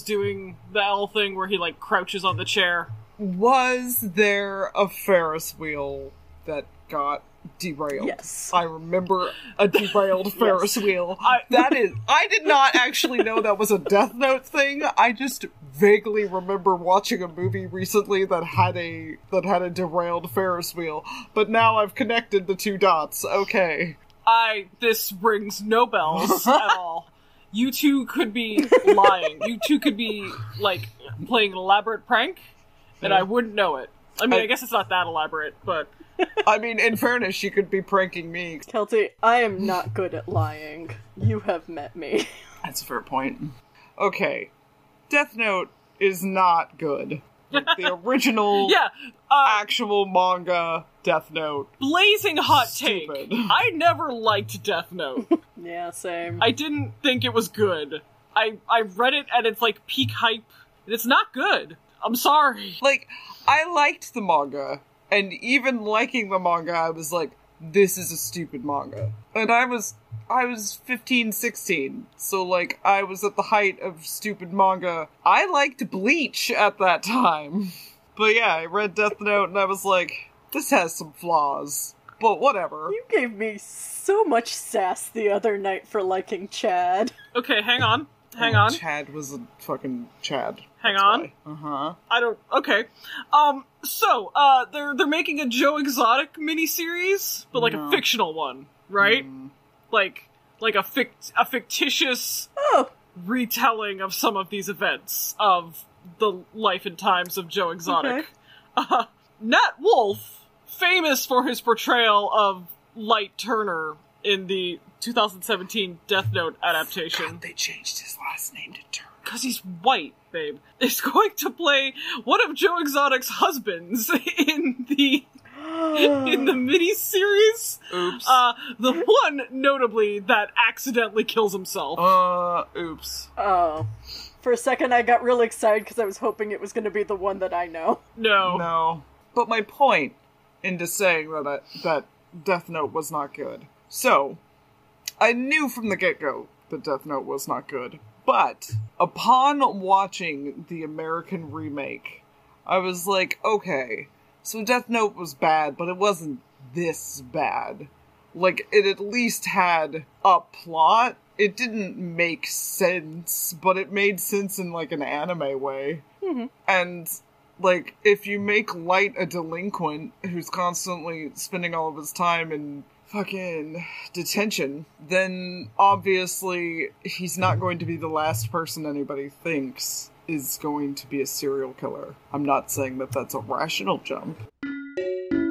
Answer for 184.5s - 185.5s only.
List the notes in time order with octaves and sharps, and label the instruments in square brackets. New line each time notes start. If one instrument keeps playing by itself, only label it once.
[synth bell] C#4
F#4 C#5
[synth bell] C#4 [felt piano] E4